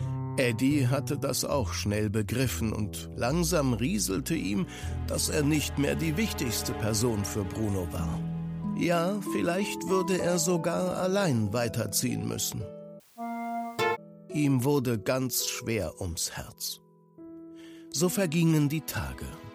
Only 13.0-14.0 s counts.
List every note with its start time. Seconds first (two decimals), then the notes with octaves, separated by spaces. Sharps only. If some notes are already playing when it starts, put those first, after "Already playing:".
13.19 A#3 F5
13.79 F4 A4 A#4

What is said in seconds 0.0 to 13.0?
Eddie hatte das auch schnell begriffen und langsam rieselte ihm, dass er nicht mehr die wichtigste Person für Bruno war. Ja, vielleicht würde er sogar allein weiterziehen müssen.